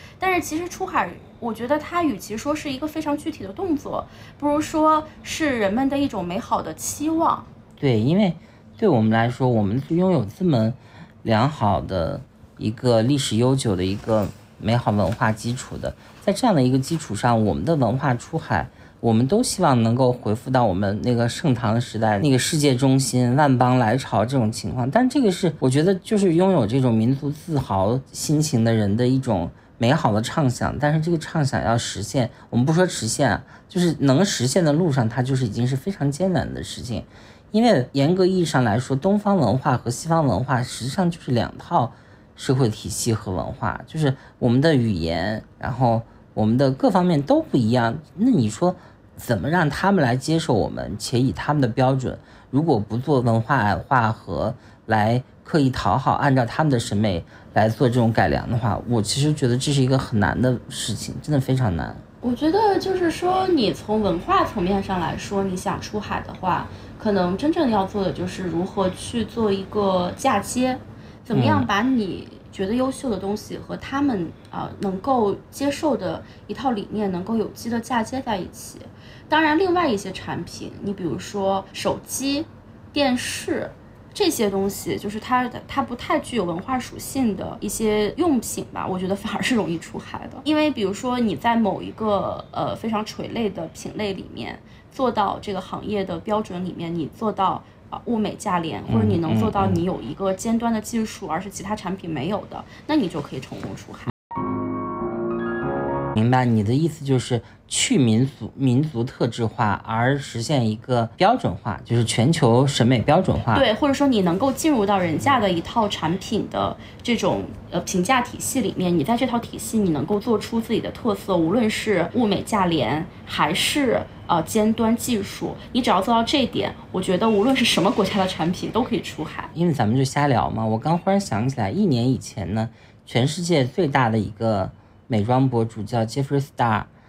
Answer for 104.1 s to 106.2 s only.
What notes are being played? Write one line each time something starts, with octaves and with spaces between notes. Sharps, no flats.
A#5
G#1 G#2 F3 C#6
A#1 A#2 F3
D#6
G#6
F6
C#2 C#3 F3 G#3 C#4 D#6
A#5
C#6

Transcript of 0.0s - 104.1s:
但是其实出海，我觉得它与其说是一个非常具体的动作，不如说是人们的一种美好的期望。对，因为对我们来说，我们拥有这么良好的一个历史悠久的一个美好文化基础的，在这样的一个基础上，我们的文化出海。我们都希望能够回复到我们那个盛唐时代，那个世界中心、万邦来朝这种情况。但这个是我觉得就是拥有这种民族自豪心情的人的一种美好的畅想。但是这个畅想要实现，我们不说实现，就是能实现的路上，它就是已经是非常艰难的事情。因为严格意义上来说，东方文化和西方文化实际上就是两套社会体系和文化，就是我们的语言，然后。我们的各方面都不一样，那你说怎么让他们来接受我们，且以他们的标准？如果不做文化矮化和来刻意讨好，按照他们的审美来做这种改良的话，我其实觉得这是一个很难的事情，真的非常难。我觉得就是说，你从文化层面上来说，你想出海的话，可能真正要做的就是如何去做一个嫁接，怎么样把你。觉得优秀的东西和他们啊能够接受的一套理念能够有机的嫁接在一起。当然，另外一些产品，你比如说手机、电视，这些东西，就是它它不太具有文化属性的一些用品吧，我觉得反而是容易出海的。因为比如说你在某一个呃非常垂类的品类里面做到这个行业的标准里面，你做到。啊，物美价廉，或者你能做到你有一个尖端的技术，而是其他产品没有的，那你就可以成功出海。